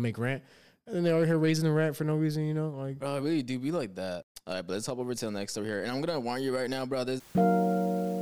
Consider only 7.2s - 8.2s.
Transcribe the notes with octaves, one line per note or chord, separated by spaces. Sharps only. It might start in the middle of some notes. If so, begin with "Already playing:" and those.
F#3 A#3 D#4 A#4 F5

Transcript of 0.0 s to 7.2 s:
make rent, and then they're out here raising the rent for no reason, you know, like. Bro, I really do be like that. All right, but let's hop over to the next over here. And I'm gonna warn you right now, bro. This